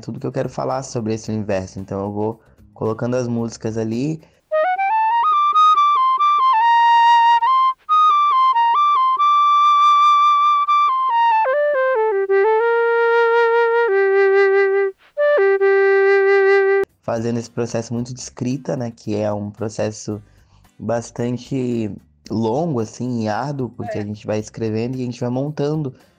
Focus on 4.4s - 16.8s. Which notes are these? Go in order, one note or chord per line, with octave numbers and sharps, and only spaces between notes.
D#5
F#5
G5
A5
A#5
D#6
D6
D#6
D6
C6
D6
C6
A5
A#5
A#5
C6
D#6
D6
C6
A#5
D6
C6
D6
D6
C6
A#5
A5
C5
D5
C5
A4
G4
G4
A4
A#4
G4
D5
G4
G4